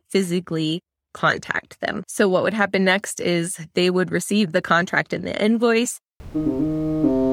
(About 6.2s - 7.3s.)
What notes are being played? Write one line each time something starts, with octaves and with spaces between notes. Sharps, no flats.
D#3
C3
D#3
C3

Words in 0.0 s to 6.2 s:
physically contact them. So what would happen next is they would receive the contract and the invoice.